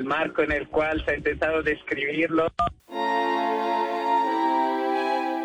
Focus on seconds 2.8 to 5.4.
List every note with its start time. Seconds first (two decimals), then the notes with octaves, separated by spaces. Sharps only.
2.91 A3 C#4 F4 A4 A#5
3.58 A#5
3.92 A#5
4.26 C4 E4 G4
4.93 G#5